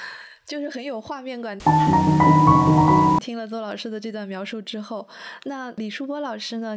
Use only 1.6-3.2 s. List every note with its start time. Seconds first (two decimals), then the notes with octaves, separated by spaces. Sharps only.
1.66 D#3 A5
1.87 F#2
1.93 A#5
2.07 D#3
2.20 B5
2.27 D#3
2.47 F#1 C#6
2.67 D#3
2.77 A#5
2.88 F#3 B5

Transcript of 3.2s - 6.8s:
听了邹老师的这段描述之后，那李书波老师呢？